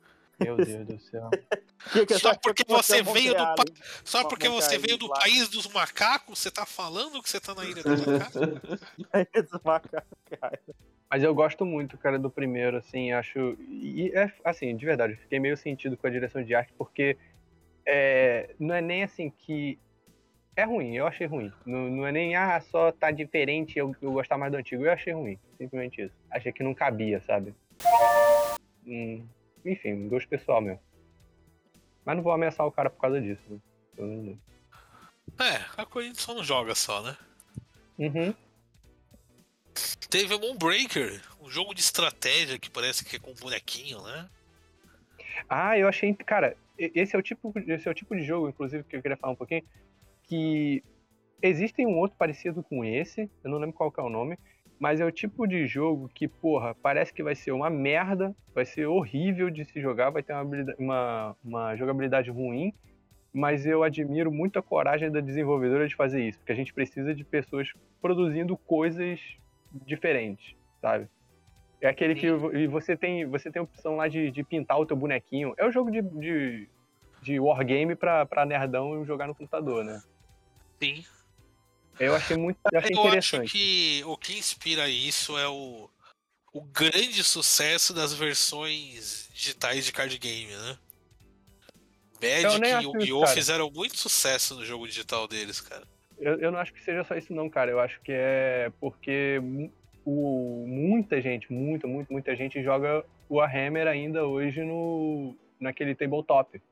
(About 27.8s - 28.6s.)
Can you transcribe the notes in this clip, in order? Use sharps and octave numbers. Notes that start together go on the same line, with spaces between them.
F5
A#5
D5